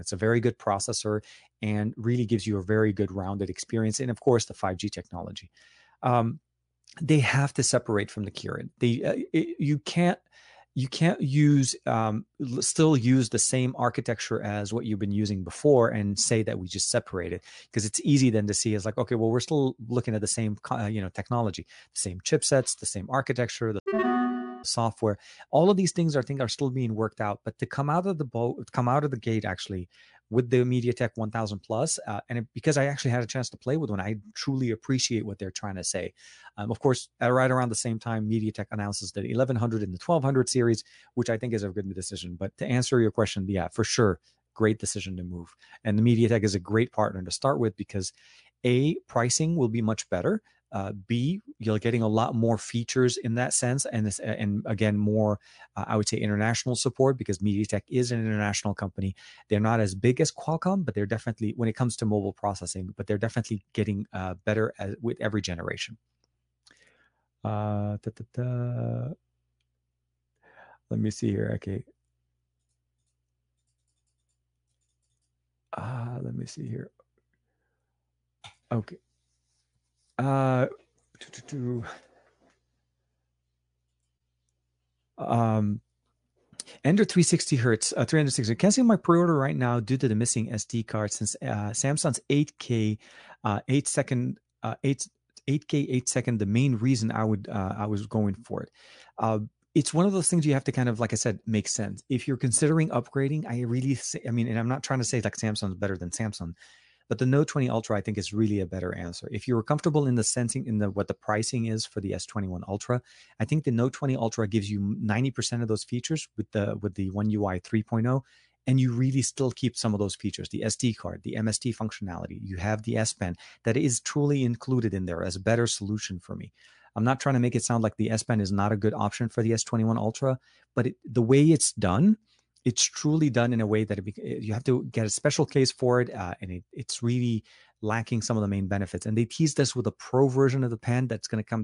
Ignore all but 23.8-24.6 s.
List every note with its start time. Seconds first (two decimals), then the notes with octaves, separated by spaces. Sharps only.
23.87 G4
23.92 A3
23.98 F#4
24.03 B3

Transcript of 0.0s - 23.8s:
It's a very good processor and really gives you a very good rounded experience. And of course, the 5G technology. Um, they have to separate from the Kirin. They uh, it, you can't you can't use um, still use the same architecture as what you've been using before and say that we just separate it because it's easy then to see as like okay well we're still looking at the same uh, you know technology the same chipsets the same architecture the